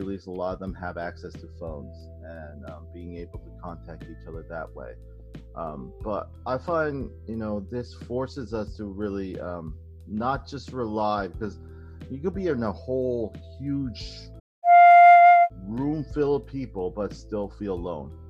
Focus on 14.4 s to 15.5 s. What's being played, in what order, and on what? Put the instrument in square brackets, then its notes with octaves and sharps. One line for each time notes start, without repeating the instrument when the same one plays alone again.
[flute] F5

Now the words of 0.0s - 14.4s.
least a lot of them have access to phones and um, being able to contact each other that way. Um, but i find you know this forces us to really um, not just rely because you could be in a whole huge